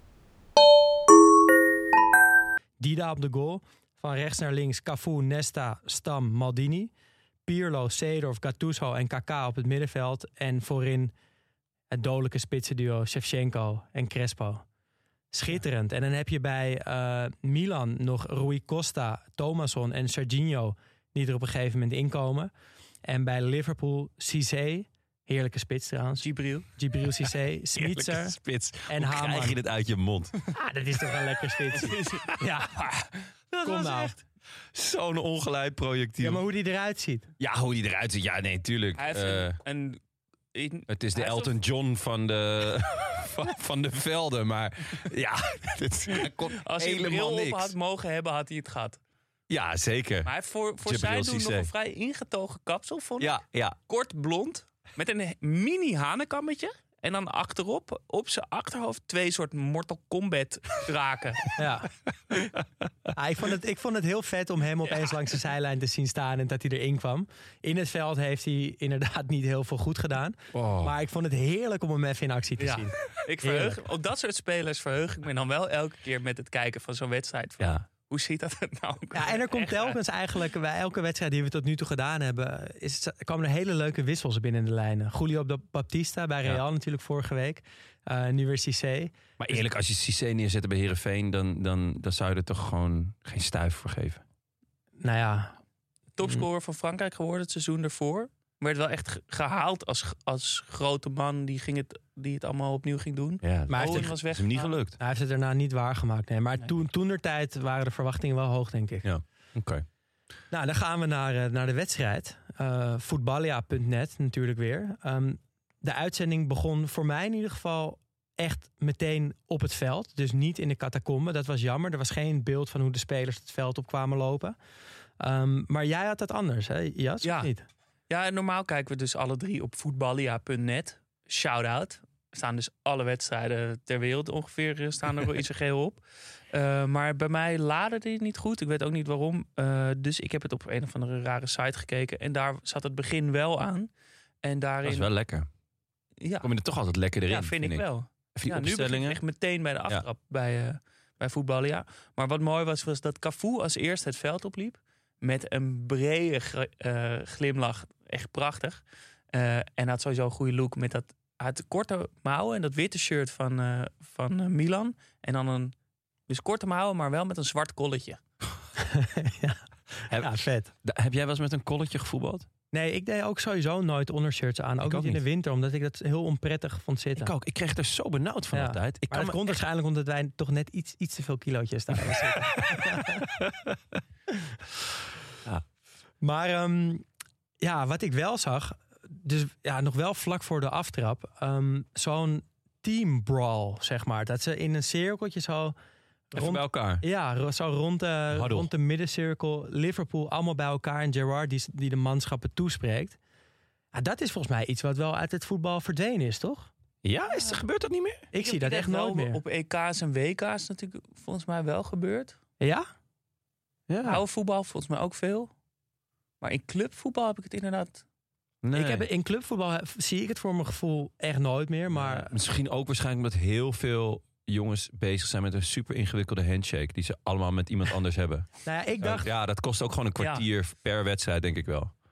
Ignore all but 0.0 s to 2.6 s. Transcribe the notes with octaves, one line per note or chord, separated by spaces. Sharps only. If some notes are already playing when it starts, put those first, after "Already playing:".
D5 A5
E4 G#4 C#6
C5 A#6
A5 B5
F#5 G6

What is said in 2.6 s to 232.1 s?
Dida op de goal. Van rechts naar links Cafu, Nesta, Stam, Maldini. Pirlo, Seedorf, Gattuso en Kaká op het middenveld. En voorin het dodelijke spitsenduo Shevchenko en Crespo. Schitterend. En dan heb je bij uh, Milan nog Rui Costa, Thomasson en Serginho... die er op een gegeven moment inkomen. En bij Liverpool Cissé, heerlijke spits trouwens. Gibril. Gibril Cissé, Smitser spits. en Hoe Haman. krijg je het uit je mond? Ah, dat is toch een lekker spits. ja, kom nou. Zo'n ongeleid projectiel. Ja, maar hoe die eruit ziet. Ja, hoe die eruit ziet. Ja, nee, tuurlijk. Hij heeft Eh, een, een, een- het is de hij heeft Elton John van de, van, van de velden. Maar ja, dit hij kon Als hij een helemaal bril op niks. had mogen hebben, had hij het gehad. Ja, zeker. Maar hij heeft voor, voor zijn doen nog Cissé. een vrij ingetogen kapsel, vond ik. Ja, ja. Kort blond, met een mini hanenkammetje. En dan achterop, op zijn achterhoofd, twee soort Mortal Kombat draken. Ja. Ah, ik, vond het, ik vond het heel vet om hem opeens langs de zijlijn te zien staan en dat hij erin kwam. In het veld heeft hij inderdaad niet heel veel goed gedaan. Oh. Maar ik vond het heerlijk om hem even in actie te Ja. zien. Ik verheug, op dat soort spelers verheug ik me dan wel elke keer met het kijken van zo'n wedstrijd. Van, Ja. Hoe ziet dat er nou? Ja, en er komt telkens eigenlijk bij elke wedstrijd die we tot nu toe gedaan hebben, is, het- er komen er hele leuke wissels binnen de lijnen. Julio Baptista bij Real Ja. natuurlijk vorige week. Eh, nu weer Cissé. Maar eerlijk, als je Cissé neerzet bij Herenveen, dan, dan, dan zou je er toch gewoon geen stuif voor geven. Nou ja, Topscorer van Frankrijk geworden het seizoen ervoor. Werd wel echt ge- gehaald als, als grote man die, ging het, die het allemaal opnieuw ging doen. Ja, Maar hij heeft het- was is weg. hem niet gelukt. hij heeft het daarna niet waargemaakt. Nee. Maar toen, toen der tijd waren de verwachtingen wel hoog, denk ik. Ja, oké. Nou, dan gaan we naar, eh, naar de wedstrijd. Eh Voetballia.net natuurlijk weer. Ehm, de uitzending begon voor mij in ieder geval echt meteen op het veld. Dus niet in de catacombe. Dat was jammer. Er was geen beeld van hoe de spelers het veld op kwamen lopen. Ehm, maar jij had dat anders, hè Jas? Ja. Of niet? Ja, en normaal kijken we dus alle drie op voetballia.net. Shout-out. Er staan dus alle wedstrijden ter wereld ongeveer eh, staan er in zijn geheel op. Eh, maar bij mij laadde dit niet goed. Ik weet ook niet waarom. Eh, dus ik heb het op een of andere rare site gekeken. En daar zat het begin wel aan. En daarin, Dat is wel lekker. ja, Kom je er toch altijd lekker erin. ja, vind ik wel. Even die Ja, nu begin ik echt meteen bij de aftrap bij, eh, bij voetballen, ja. Maar wat mooi was, was dat Cafu als eerste het veld opliep. Met een brede eh, glimlach. Echt prachtig. Eh, en had sowieso een goede look met dat... Hij had korte mouwen en dat witte shirt van, eh, van Milan. En dan een... Dus korte mouwen, maar wel met een zwart kolletje. Heb, Ja, vet. da- heb jij wel eens met een kolletje gevoetbald? Nee, ik deed ook sowieso nooit ondershirts aan. Ook, ook niet in de winter, omdat ik dat heel onprettig vond zitten. Ik ook. Ik kreeg er zo benauwd van Ja. altijd. Ik Maar kan dat komt waarschijnlijk omdat wij toch net iets, iets te veel kilootjes daar zitten. Ja. Maar ehm, ja, wat ik wel zag, dus ja, nog wel vlak voor de aftrap, ehm, zo'n team brawl, zeg maar. Dat ze in een cirkeltje zo even bij elkaar. ja, zo rond de, Huddle. rond de middencirkel. Liverpool allemaal bij elkaar. En Gerard die, die de manschappen toespreekt. Ja, dat is volgens mij iets wat wel uit het voetbal verdwenen is, toch? Ja, is, gebeurt dat niet meer? Ik zie dat echt nooit meer. Op EK's en WK's natuurlijk volgens mij wel gebeurd. Ja? Ja. Oude voetbal volgens mij ook veel. Maar in clubvoetbal heb ik het inderdaad... Nee. Ik heb, in clubvoetbal zie ik het voor mijn gevoel echt nooit meer. Maar Misschien ook waarschijnlijk omdat heel veel jongens bezig zijn met een super ingewikkelde handshake. Die ze allemaal met iemand anders hebben. nou ja, ik, dacht, Ja, dat kost ook gewoon een kwartier per wedstrijd, denk ik wel.